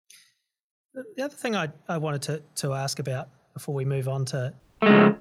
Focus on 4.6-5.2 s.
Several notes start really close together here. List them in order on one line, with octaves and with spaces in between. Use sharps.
A3 G#3 C#3 F3